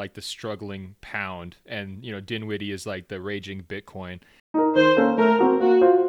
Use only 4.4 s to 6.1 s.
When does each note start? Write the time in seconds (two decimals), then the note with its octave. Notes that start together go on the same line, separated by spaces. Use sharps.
4.54 D#4 A#4
4.75 D#3 C5
4.97 A#3 C#4 A4
5.18 A3 A#4
5.39 C4 F#4 A#4
5.60 A#3 F#4
5.81 F4 C5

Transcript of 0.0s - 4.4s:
like the struggling pound, and you know Dinwiddie is like the raging Bitcoin.